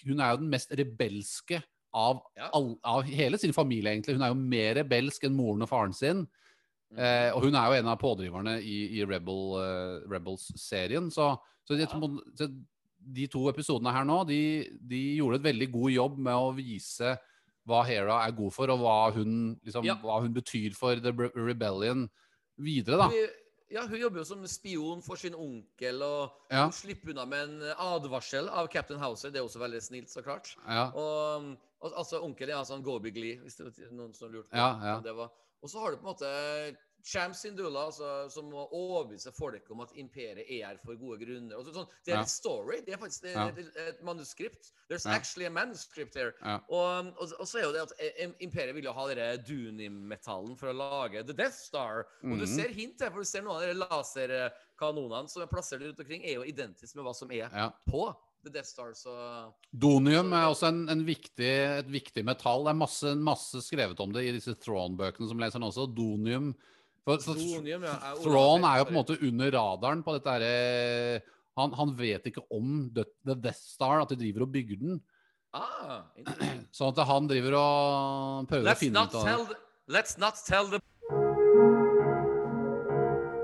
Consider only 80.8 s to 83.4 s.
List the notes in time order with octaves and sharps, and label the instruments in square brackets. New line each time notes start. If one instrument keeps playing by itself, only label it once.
[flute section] A#4
[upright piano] C#2 [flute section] G#4
[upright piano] C#3 A#3
[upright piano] C#2 [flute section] G#4
[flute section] A#4
G#4
[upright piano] C#3 A#3
[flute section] C#5
A#4
G#4
[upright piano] C#2 [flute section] A#4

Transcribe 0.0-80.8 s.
Hun er jo den mest rebelske av, Ja. all, av hele sin familie, egentlig. Hun er jo mer rebelsk enn moren og faren sin. Mhm. Eh, og hun er jo en av pådriverne i, i Rebel, uh, Rebels-serien. Så, så, ja. så de to episodene her nå, de, de gjorde et veldig god jobb med å vise hva Hera er god for, og hva hun, liksom, Ja. hva hun betyr for The Rebellion videre, da. Hun- Ja, hun jobber jo som spion for sin onkel, og Ja. hun slipper unna med en advarsel av Captain Houser. Det er også veldig snilt, så klart. Ja. Og, og altså, onkelen er sånn Gobi Glee, hvis det er noen som lurte på Ja, ja. det var. Og så har du på en måte Champ Sindula, altså, som må overbevise folk om at imperiet er her for gode grunner. Og så, sånn, det er et story. Det er faktisk det, det er et manuskript. There's actually a manuscript here. Og, og, og så er jo det at eh, imperiet vil jo ha denne Dunim-metallen for å lage The Death Star. Og Mhm. du ser hint her, for du ser noen av de laserkanonene som er plassert rundt omkring, er jo identisk med hva som er på The Death Star. Så Donium er også en, en viktig, et viktig metall. Det er masse, masse skrevet om det i disse Throne-bøkene som leser den også. Donium for, så, Thrawn er jo på en måte under radaren på dette herre han, han vet ikke om The, Death Star, at de driver og bygger den. Ah. Sånn at han driver og prøver å finne ut av det. the, let's not tell the